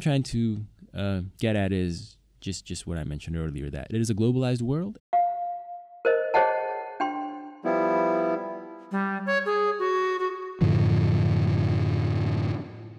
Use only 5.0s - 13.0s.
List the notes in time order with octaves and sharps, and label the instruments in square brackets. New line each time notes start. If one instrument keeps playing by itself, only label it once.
[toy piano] F5
A#4 C5 D#5
G#4 C5 C#5 D#5 F#5 A5
D4 G5 C6
[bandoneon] F3 G3 B3 E4
[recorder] G3
C#5
G#4
F#4
F#4
[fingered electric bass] F#2 A2 D3 F3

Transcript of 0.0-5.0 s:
trying to uh, get at is just just what I mentioned earlier that it is a globalized world,